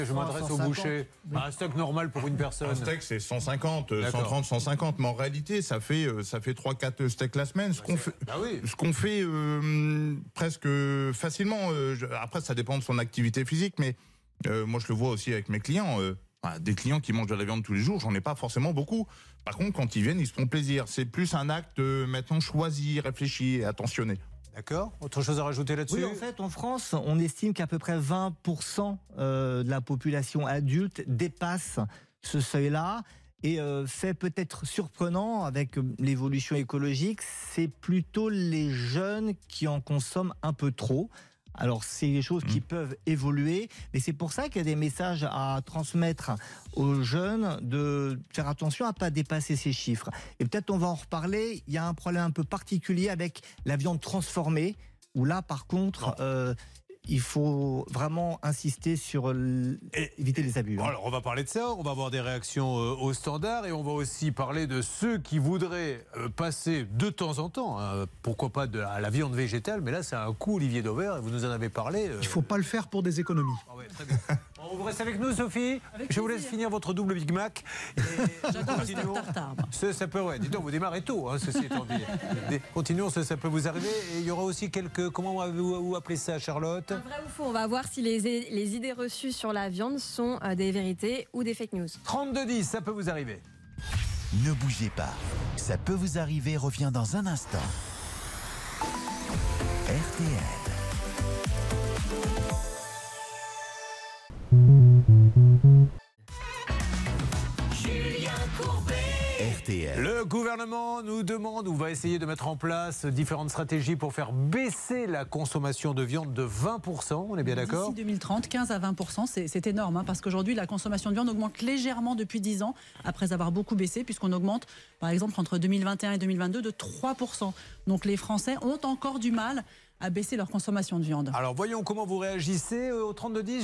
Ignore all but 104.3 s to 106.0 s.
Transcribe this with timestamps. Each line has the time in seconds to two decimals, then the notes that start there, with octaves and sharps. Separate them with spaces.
104.52 B2
104.68 C#3
104.80 B2
105.08 A2
105.36 B2
105.64 C#3